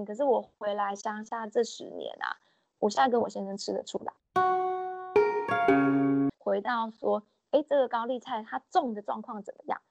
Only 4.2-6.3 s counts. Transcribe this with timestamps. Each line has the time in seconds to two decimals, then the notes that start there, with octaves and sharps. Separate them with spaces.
4.36 F#4
5.16 G#4 A#4
5.48 C#5 F5
5.68 C#3 G4